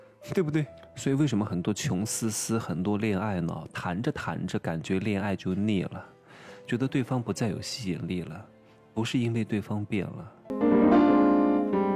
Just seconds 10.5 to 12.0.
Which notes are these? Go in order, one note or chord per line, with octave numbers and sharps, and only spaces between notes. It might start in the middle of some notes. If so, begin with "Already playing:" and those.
Already playing: G#3 C4
A#3 D4
G3 A#3
C4 D#4
D4 F4
G#3 C4
G3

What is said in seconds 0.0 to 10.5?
对不对？所以为什么很多穷丝丝、很多恋爱脑，谈着谈着感觉恋爱就腻了，觉得对方不再有吸引力了？不是因为对方变了，